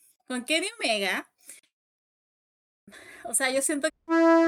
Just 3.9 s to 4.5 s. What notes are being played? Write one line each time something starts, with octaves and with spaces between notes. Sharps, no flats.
E4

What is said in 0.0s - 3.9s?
con Kenny Omega. O sea, yo siento